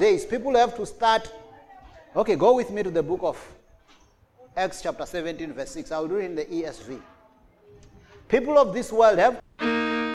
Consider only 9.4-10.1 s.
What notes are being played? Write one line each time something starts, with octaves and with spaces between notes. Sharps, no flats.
A#3 D#4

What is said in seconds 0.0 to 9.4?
days, people have to start. Okay, go with me to the book of Acts, chapter 17, verse 6. I'll do it in the ESV. People of this world have